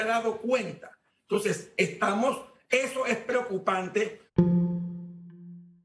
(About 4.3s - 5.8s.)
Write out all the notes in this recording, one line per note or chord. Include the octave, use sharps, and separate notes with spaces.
F3